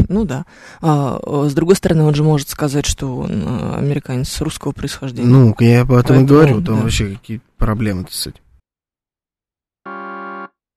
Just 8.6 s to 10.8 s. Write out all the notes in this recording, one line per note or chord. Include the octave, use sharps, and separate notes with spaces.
G3 C#4 F4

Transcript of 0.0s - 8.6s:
Ну да. А, э, с другой стороны, он же может сказать, что он э, американец русского происхождения. Ну, я об этом и Поэтому, говорю, там да. вообще какие проблемы с этим.